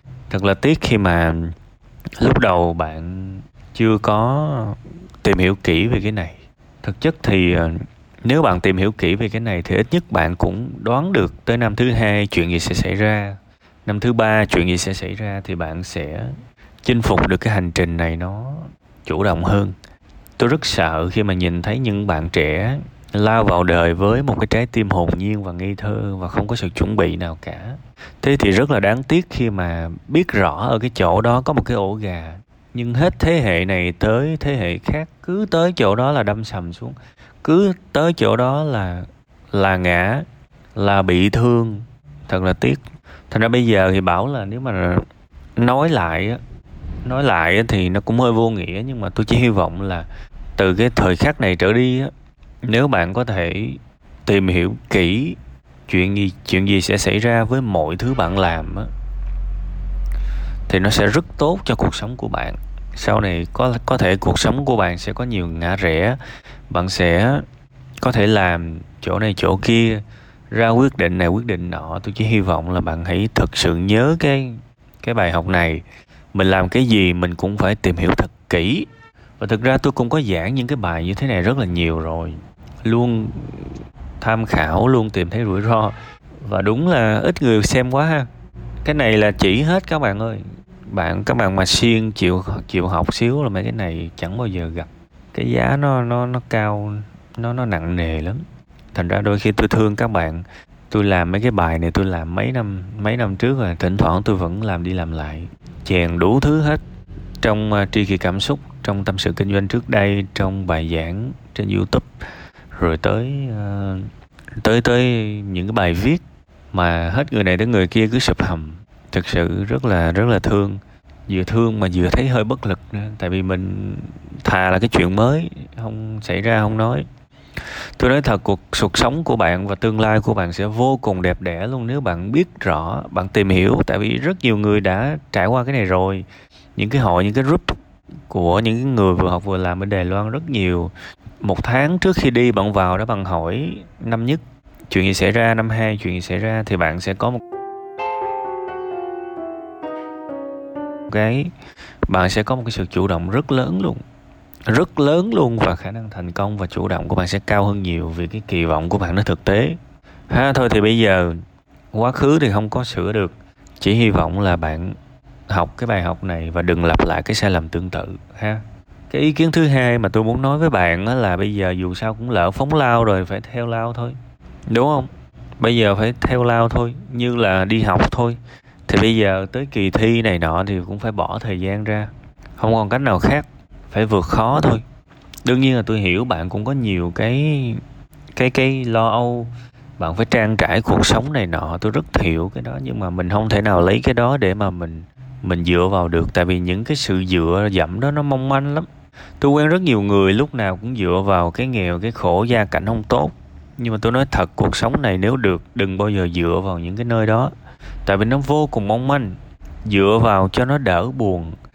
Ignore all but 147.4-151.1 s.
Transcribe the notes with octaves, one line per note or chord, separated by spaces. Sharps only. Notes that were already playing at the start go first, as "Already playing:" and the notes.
Already playing: F4
G4
G#4 C5 F5 A5 C6
G4
F#4
F#4
F4
E4
D#4 B4 D#5 F#5 A#5 D#6
C#4
D4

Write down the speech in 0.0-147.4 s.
Thật là tiếc khi mà lúc đầu bạn chưa có tìm hiểu kỹ về cái này. Thực chất thì ờ, nếu bạn tìm hiểu kỹ về cái này thì ít nhất bạn cũng đoán được tới năm thứ hai chuyện gì sẽ xảy ra. Năm thứ ba chuyện gì sẽ xảy ra thì bạn sẽ chinh phục được cái hành trình này nó chủ động hơn. Tôi rất sợ khi mà nhìn thấy những bạn trẻ lao vào đời với một cái trái tim hồn nhiên và ngây thơ và không có sự chuẩn bị nào cả. Thế thì rất là đáng tiếc khi mà biết rõ ở cái chỗ đó có một cái ổ gà. Nhưng hết thế hệ này tới thế hệ khác, cứ tới chỗ đó là đâm sầm xuống cứ tới chỗ đó là là ngã, là bị thương. Thật là tiếc. Thành ra bây giờ thì bảo là nếu mà nói lại nói lại thì nó cũng hơi vô nghĩa, nhưng mà tôi chỉ hy vọng là từ cái thời khắc này trở đi nếu bạn có thể tìm hiểu kỹ chuyện gì chuyện gì sẽ xảy ra với mọi thứ bạn làm thì nó sẽ rất tốt cho cuộc sống của bạn sau này có có thể cuộc sống của bạn sẽ có nhiều ngã rẽ. Bạn sẽ có thể làm chỗ này chỗ kia, ra quyết định này quyết định nọ. Tôi chỉ hy vọng là bạn hãy thực sự nhớ cái cái bài học này. Mình làm cái gì mình cũng phải tìm hiểu thật kỹ. Và thực ra tôi cũng có giảng những cái bài như thế này rất là nhiều rồi. Luôn tham khảo, luôn tìm thấy rủi ro. Và đúng là ít người xem quá ha. Cái này là chỉ hết các bạn ơi bạn các bạn mà siêng chịu chịu học xíu là mấy cái này chẳng bao giờ gặp. Cái giá nó nó nó cao nó nó nặng nề lắm. Thành ra đôi khi tôi thương các bạn. Tôi làm mấy cái bài này tôi làm mấy năm mấy năm trước rồi thỉnh thoảng tôi vẫn làm đi làm lại. Chèn đủ thứ hết. Trong uh, tri kỳ cảm xúc trong tâm sự kinh doanh trước đây trong bài giảng trên youtube rồi tới uh, tới tới những cái bài viết mà hết người này tới người kia cứ sụp hầm thực sự rất là rất là thương. Vừa thương mà vừa thấy hơi bất lực. Nữa tại vì mình thà là cái chuyện mới, không xảy ra, không nói. Tôi nói thật, cuộc cuộc sống của bạn và tương lai của bạn sẽ vô cùng đẹp đẽ luôn nếu bạn biết rõ, bạn tìm hiểu. Tại vì rất nhiều người đã trải qua cái này rồi. Những cái hội, những cái group của những người vừa học vừa làm ở Đài Loan rất nhiều. Một tháng trước khi đi, bạn vào đó bạn hỏi năm nhất chuyện gì xảy ra năm hai, chuyện gì xảy ra thì bạn sẽ có một